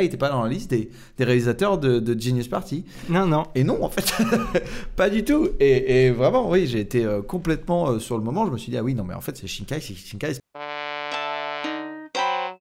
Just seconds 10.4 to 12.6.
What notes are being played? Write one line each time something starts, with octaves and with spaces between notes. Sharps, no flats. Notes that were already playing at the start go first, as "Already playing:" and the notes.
D3
E5 A5
D#4
F#3 C5 G5 B5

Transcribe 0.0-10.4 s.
était pas dans la liste des, des réalisateurs de, de Genius Party Non, non. et non, en fait, pas du tout. Et, et vraiment, oui, j'ai été euh, complètement euh, sur le moment. Je me suis dit, ah oui, non, mais en fait, c'est Shinkai, c'est Shinkai, c'est